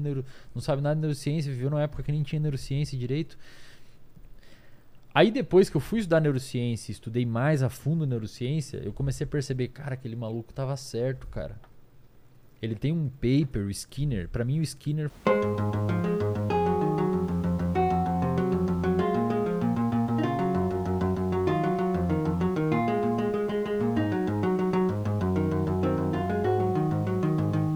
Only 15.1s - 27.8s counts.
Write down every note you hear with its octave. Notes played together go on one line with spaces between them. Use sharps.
G#3 C5
G#2
G#2
G#2
F3
G#3
G#2
G#2
F2 G#4
F#3
D#3
F#3
F2
F2
F2
F2
F2 F#4
F2
F2
C3
F#3
F2
F2
F#3
G#3 F4
A#2
G#3
F3
A#2
A#2
A#2
A#2
D#4
C#3 F4
F#3
F#2
F#2
F#2
F#2
F#2
F#3
D#3 F4
F#3
F#3
F2
D#3
F2
F#3
D#3
A#2 F4
G#3
A#2
G#3
G#3
G#3
G#3
A#2
G#2 D#4
F#3
G#2
F#3
F#3
F#3
G#2
G#2
F#2
D#3
F#2
F#2
D#3 C4
F#2
F#2 F4
G#3
G#2 F#4
F#3
D#3
G#2
F#3
D#3
G#2
D#3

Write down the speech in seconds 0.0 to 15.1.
neuro... não sabe nada de neurociência, viveu numa época que nem tinha neurociência direito. Aí depois que eu fui estudar neurociência, estudei mais a fundo neurociência, eu comecei a perceber, cara, aquele maluco tava certo, cara. Ele tem um paper, o Skinner. Pra mim, o Skinner